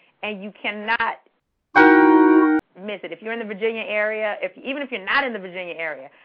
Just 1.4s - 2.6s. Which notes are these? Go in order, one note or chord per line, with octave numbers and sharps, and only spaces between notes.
D#4 E4 F#4 A#4 F#5 G5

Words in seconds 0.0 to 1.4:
and you cannot